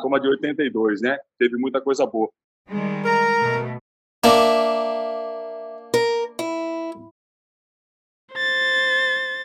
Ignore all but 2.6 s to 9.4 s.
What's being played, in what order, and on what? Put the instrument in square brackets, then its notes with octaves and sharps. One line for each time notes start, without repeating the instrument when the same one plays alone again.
[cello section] D#3 G3 G#3
[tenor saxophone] A#4 [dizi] A#5
[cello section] B2 A3
[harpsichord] A#3 D4 [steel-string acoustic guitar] E5
[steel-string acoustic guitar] A#4
E4
[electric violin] C5 A6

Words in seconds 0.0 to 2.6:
como a de 82, né? Teve muita coisa boa.